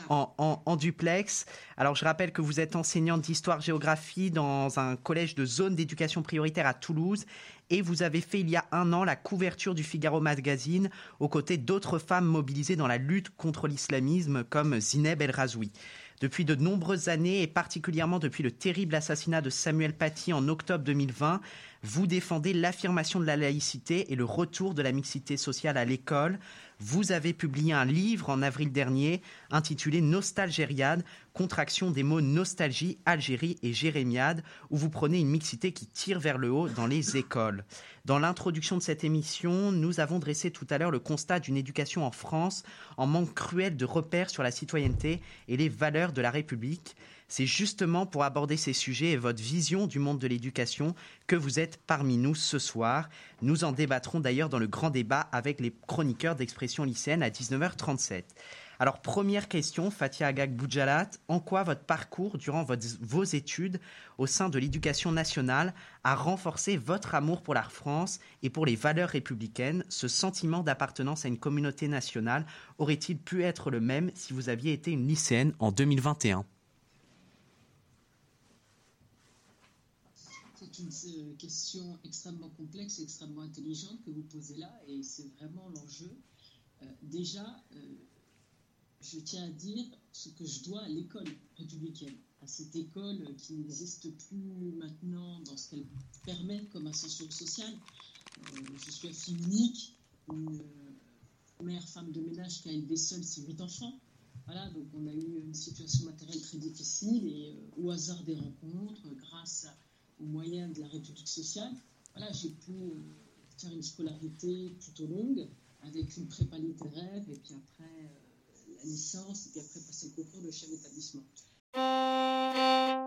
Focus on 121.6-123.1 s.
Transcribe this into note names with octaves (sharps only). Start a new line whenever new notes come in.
C4
C4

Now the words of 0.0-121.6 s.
en, en, en duplex. Alors, je rappelle que vous êtes enseignante d'histoire-géographie dans un collège de zone d'éducation prioritaire à Toulouse et vous avez fait il y a un an la couverture du Figaro Magazine aux côtés d'autres femmes mobilisées dans la lutte contre l'islamisme comme Zineb El Razoui. Depuis de nombreuses années et particulièrement depuis le terrible assassinat de Samuel Paty en octobre 2020, vous défendez l'affirmation de la laïcité et le retour de la mixité sociale à l'école. Vous avez publié un livre en avril dernier intitulé Nostalgériade, contraction des mots nostalgie, Algérie et jérémiade, où vous prenez une mixité qui tire vers le haut dans les écoles. Dans l'introduction de cette émission, nous avons dressé tout à l'heure le constat d'une éducation en France en manque cruel de repères sur la citoyenneté et les valeurs de la République. C'est justement pour aborder ces sujets et votre vision du monde de l'éducation que vous êtes parmi nous ce soir. Nous en débattrons d'ailleurs dans le grand débat avec les chroniqueurs d'expression lycéenne à 19h37. Alors première question, Fatia Agag Boujalat, en quoi votre parcours durant vos études au sein de l'éducation nationale a renforcé votre amour pour la France et pour les valeurs républicaines? Ce sentiment d'appartenance à une communauté nationale aurait-il pu être le même si vous aviez été une lycéenne en 2021 C'est une euh, question extrêmement complexe extrêmement intelligente que vous posez là, et c'est vraiment l'enjeu. Euh, déjà, euh, je tiens à dire ce que je dois à l'école républicaine, à cette école qui n'existe plus maintenant dans ce qu'elle permet comme ascension sociale. Je suis la fille unique, une mère, femme de ménage qui a élevé seule ses huit enfants. Voilà, donc on a eu une situation matérielle très difficile et au hasard des rencontres, grâce à- aux moyens de la République sociale, voilà, j'ai pu euh, faire une scolarité plutôt longue avec une prépa littéraire et puis après euh, la licence et puis après passer le concours de chef d'établissement.